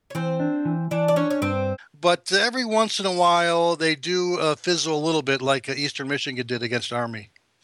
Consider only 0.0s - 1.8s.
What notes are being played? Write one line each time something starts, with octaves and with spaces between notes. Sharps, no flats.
C#5
E3 C4 C5
D4
E3
E3 D4 D5
D5
C#4 D4 C#5
C#5
G2 C4 C5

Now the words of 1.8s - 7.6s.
but every once in a while they do uh, fizzle a little bit, like uh, Eastern Michigan did against Army.